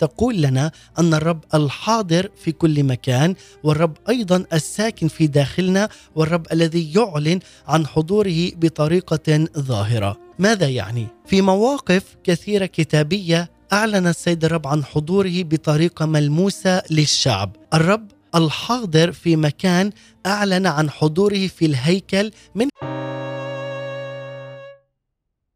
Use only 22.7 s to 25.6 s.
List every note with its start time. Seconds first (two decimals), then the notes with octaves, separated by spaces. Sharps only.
22.81 C3 D#4 C#5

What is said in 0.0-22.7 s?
تقول لنا أن الرب الحاضر في كل مكان والرب أيضا الساكن في داخلنا والرب الذي يعلن عن حضوره بطريقة ظاهرة. ماذا يعني؟ في مواقف كثيرة كتابية أعلن السيد الرب عن حضوره بطريقة ملموسة للشعب. الرب الحاضر في مكان أعلن عن حضوره في الهيكل من